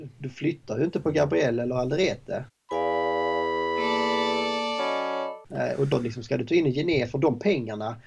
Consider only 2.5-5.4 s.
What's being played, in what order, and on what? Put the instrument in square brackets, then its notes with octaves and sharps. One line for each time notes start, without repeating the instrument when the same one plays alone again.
[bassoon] E2 [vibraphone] D5 F5 G#5 [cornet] B5
[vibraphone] A#3 [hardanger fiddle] A4 D5
[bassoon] F#3 [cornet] C#4 [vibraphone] D#5 B5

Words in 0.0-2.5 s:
du flyttar ju inte på Gabriel eller Alderete.